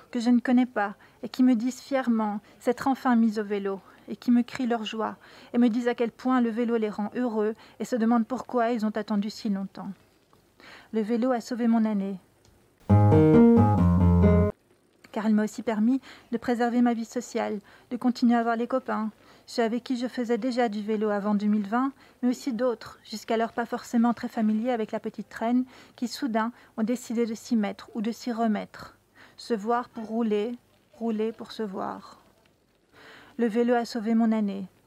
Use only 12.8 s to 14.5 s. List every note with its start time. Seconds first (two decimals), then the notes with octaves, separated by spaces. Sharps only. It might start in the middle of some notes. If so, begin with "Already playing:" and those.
12.89 G#2
13.12 D#3
13.33 A#3
13.56 G#2
13.78 F2
14.00 F2
14.22 G#3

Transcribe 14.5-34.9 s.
car il m'a aussi permis de préserver ma vie sociale, de continuer à voir les copains. ceux avec qui je faisais déjà du vélo avant 2020, mais aussi d'autres, jusqu'alors pas forcément très familiers avec la petite traîne, qui soudain ont décidé de s'y mettre ou de s'y remettre. Se voir pour rouler, rouler pour se voir. Le vélo a sauvé mon année.